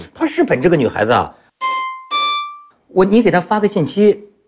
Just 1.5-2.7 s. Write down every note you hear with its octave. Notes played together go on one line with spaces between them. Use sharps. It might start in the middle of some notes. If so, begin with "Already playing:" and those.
C6
D6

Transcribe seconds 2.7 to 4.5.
我你给她发个信息，